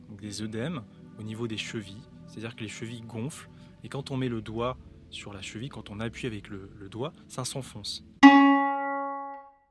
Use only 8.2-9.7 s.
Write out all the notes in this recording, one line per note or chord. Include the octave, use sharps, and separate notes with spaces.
C#4